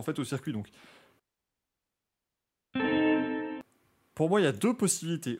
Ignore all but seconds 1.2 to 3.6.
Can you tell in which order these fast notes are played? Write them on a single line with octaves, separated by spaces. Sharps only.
C4 A4 D#4